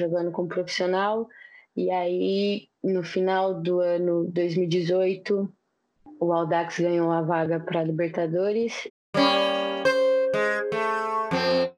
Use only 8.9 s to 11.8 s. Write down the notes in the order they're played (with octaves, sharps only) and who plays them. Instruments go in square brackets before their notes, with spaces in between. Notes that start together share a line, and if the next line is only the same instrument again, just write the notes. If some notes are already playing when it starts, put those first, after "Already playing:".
[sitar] G3 A#3 C#4
C5
G#3
A3
F2 C4